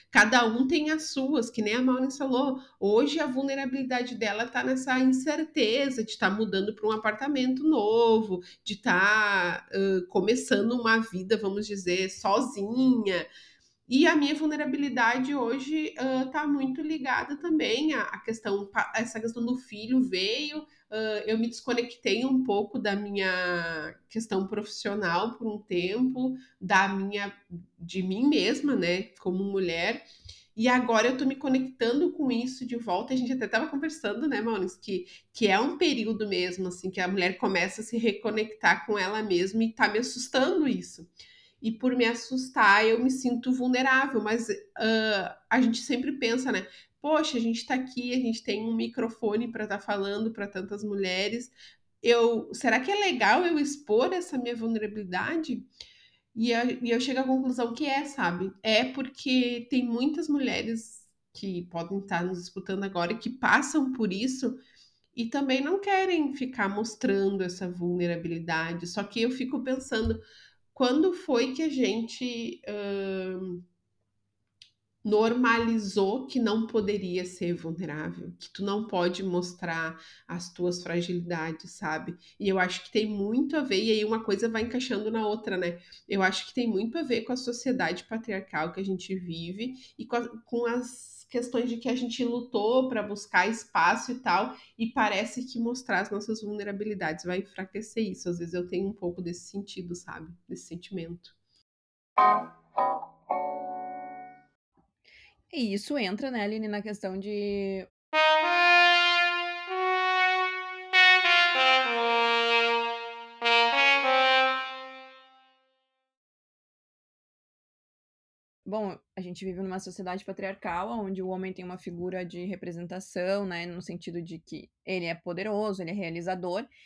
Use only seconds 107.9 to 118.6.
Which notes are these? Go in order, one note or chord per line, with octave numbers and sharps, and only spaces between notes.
D#4
F4
F#4
F#4
F4
C4
A#3
A#3
C#4
C4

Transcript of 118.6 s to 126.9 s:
Bom, a gente vive numa sociedade patriarcal, onde o homem tem uma figura de representação, né, no sentido de que ele é poderoso, ele é realizador,